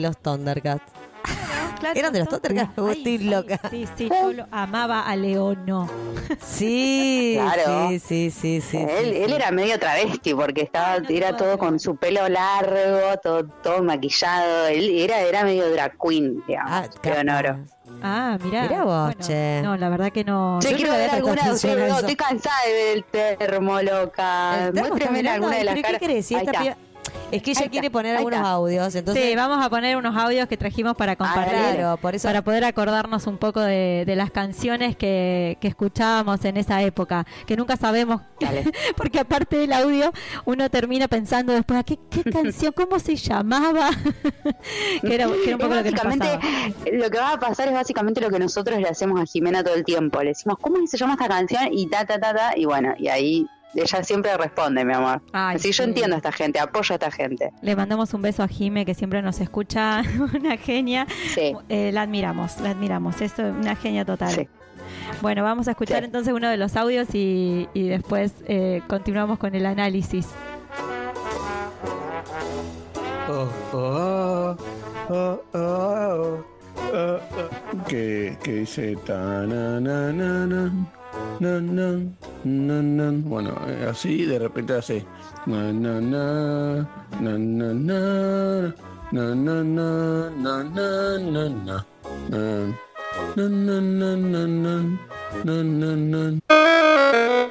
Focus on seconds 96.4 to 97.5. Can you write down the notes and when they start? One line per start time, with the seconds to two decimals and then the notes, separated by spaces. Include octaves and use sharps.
96.50 D#4
96.65 E4
96.81 D#4
96.97 C#4
97.13 A#3
97.28 B3